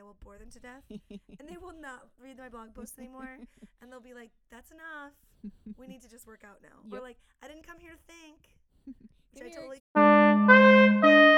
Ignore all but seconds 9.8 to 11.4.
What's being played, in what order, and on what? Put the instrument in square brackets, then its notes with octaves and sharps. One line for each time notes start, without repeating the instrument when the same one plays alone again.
[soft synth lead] G#3 [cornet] D4
[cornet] C5
[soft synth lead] D4 [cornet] D#5